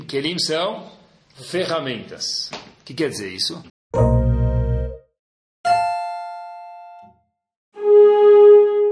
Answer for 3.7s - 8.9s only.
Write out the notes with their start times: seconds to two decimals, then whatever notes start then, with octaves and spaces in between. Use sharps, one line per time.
3.94 B1 A#2 A#4 C5 D#5
5.65 F5 A5
7.78 G#4